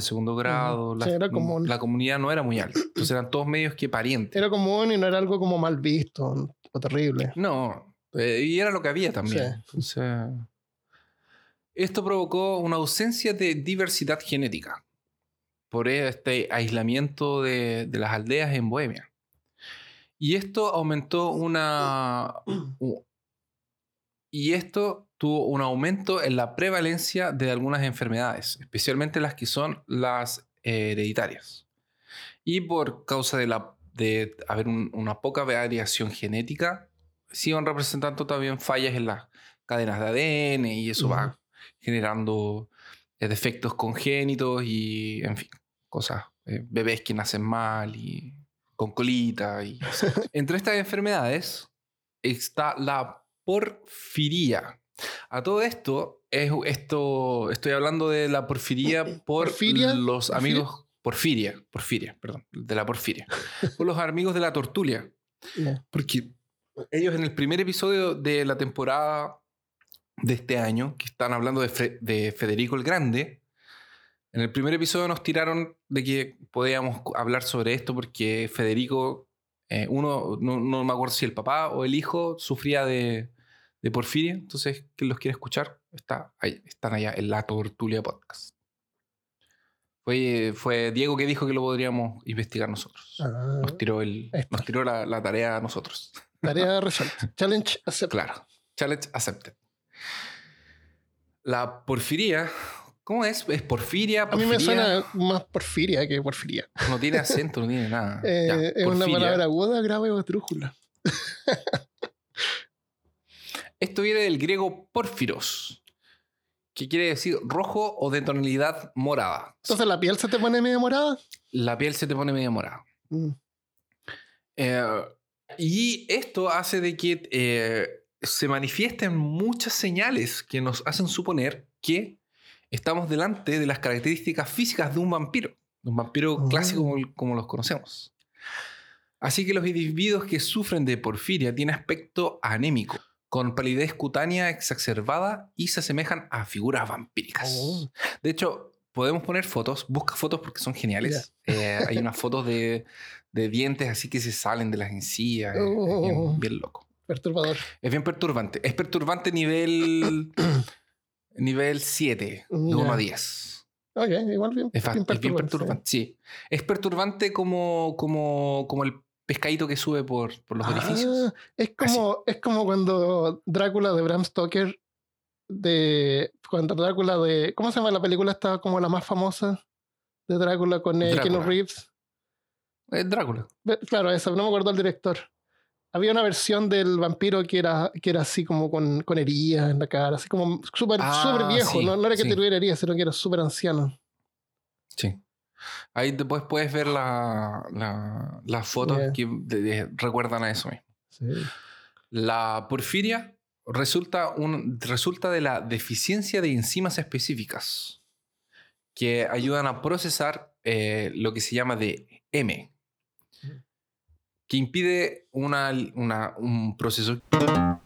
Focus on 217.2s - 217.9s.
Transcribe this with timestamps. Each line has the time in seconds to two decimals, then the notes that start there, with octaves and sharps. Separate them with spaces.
217.33 D#3
217.40 D3
217.48 D#3
217.55 F2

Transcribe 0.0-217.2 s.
segundo grado. La, Sí, era común. la comunidad no era muy alta. Entonces eran todos medios que parientes. Era común y no era algo como mal visto o terrible. No, eh, y era lo que había también. Entonces, esto provocó una ausencia de diversidad genética por este aislamiento de, de las aldeas en Bohemia. Y esto aumentó una... Y esto tuvo un aumento en la prevalencia de algunas enfermedades, especialmente las que son las hereditarias. Y por causa de, la, de haber un- una poca variación genética, se iban representando también fallas en las cadenas de ADN y eso va generando eh, defectos congénitos y, en fin, cosas, eh, bebés que nacen mal y con colita. Y Entre estas enfermedades está la porfiría. A todo esto, es, esto estoy hablando de la porfiría por ¿Porfiria? los ¿Porfiria? amigos... Porfiria, porfiria, perdón, de la porfiria. por los amigos de la tortulia. Porque ellos en el primer episodio de la temporada de este año, que están hablando de, Fe- de Federico el Grande, en el primer episodio nos tiraron de que podíamos hablar sobre esto porque Federico, eh, uno, no, no me acuerdo si el papá o el hijo sufría de, de porfiria, entonces, quien los quiere escuchar, está ahí, están allá en la Tortulia Podcast. Fue, fue Diego que dijo que lo podríamos investigar nosotros. Ah, Nos tiró, el, nos tiró la, la tarea a nosotros. tarea resuelta. Challenge accepted. Claro. Challenge accepted. La porfiría, ¿cómo es? ¿Es porfiria? A mí me suena más porfiria que porfiría. No tiene acento, no tiene nada. Eh, Ya, es una palabra aguda, grave o esdrújula. Esto viene del griego porfiros, que quiere decir rojo o de tonalidad morada. Entonces la piel se te pone medio morada. La piel se te pone medio morada. Mm. Eh, y esto hace de que eh, se manifiestan muchas señales que nos hacen suponer que estamos delante de las características físicas de un vampiro, de un vampiro clásico como, como los conocemos. Así que los individuos que sufren de porfiria tienen aspecto anémico, con palidez cutánea exacerbada y se asemejan a figuras vampíricas. Oh. De hecho, podemos poner fotos, busca fotos porque son geniales. Eh, hay unas fotos de, de dientes así que se salen de las encías. es Oh. bien, bien loco. Perturbador. Es bien perturbante. Es perturbante nivel nivel 7, de 1 Ya. a 10. Ok, igual bien. Es, bien es bien perturbante, sí. Es perturbante como, como, como el pescadito que sube por, por los Ah, edificios. es como, es como cuando Drácula de Bram Stoker de cuando Drácula de ¿cómo se llama la película? Estaba como la más famosa de Drácula con eh, Drácula. Keanu Reeves. Es Drácula. Ve- Claro, eso, no me acuerdo el director. Había una versión del vampiro que era, que era así como con, con heridas en la cara, así como súper Ah, viejo. sí, no, no era que sí. te tuviera heridas, sino que era súper anciano. Sí. Ahí después puedes ver la- la- las fotos Yeah. que de- de- recuerdan a eso mismo. Sí. La porfiria resulta, un, resulta de la deficiencia de enzimas específicas que ayudan a procesar eh, lo que se llama de M, que impide una- una- un proceso